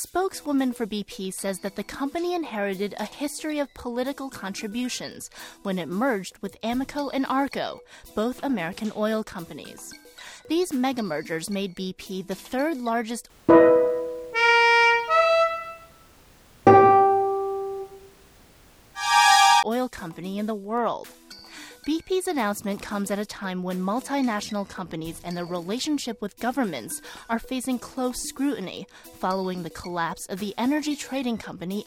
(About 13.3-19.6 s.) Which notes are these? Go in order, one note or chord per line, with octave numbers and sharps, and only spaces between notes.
E4 B4 D#5
A#4
E5
G4
G5 G#5 A#5 D6 G#6